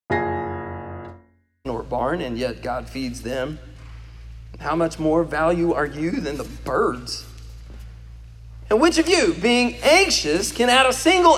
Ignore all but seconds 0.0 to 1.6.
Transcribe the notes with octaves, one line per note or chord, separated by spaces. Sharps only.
F#1 F2 G#4 G#5 A#6 C7